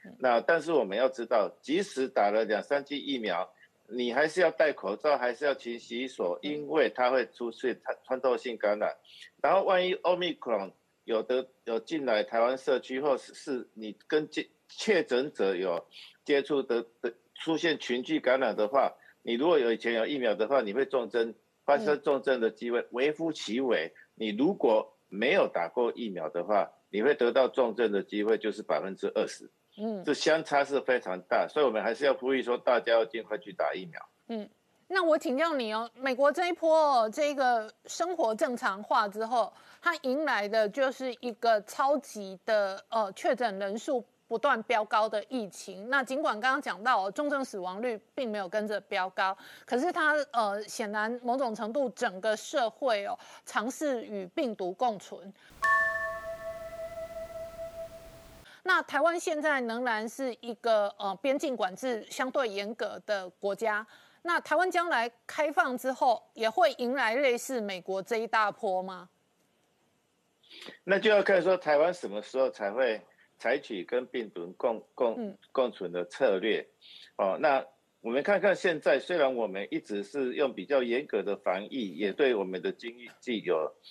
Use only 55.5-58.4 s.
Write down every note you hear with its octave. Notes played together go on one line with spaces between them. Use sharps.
E5 C#6 A6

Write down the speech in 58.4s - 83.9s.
那台湾现在仍然是一个呃边境管制相对严格的国家。那台湾将来开放之后，也会迎来类似美国这一大波吗？那就要看说台湾什么时候才会采取跟病毒共共共存的策略。哦，那我们看看现在，虽然我们一直是用比较严格的防疫，也对我们的经济有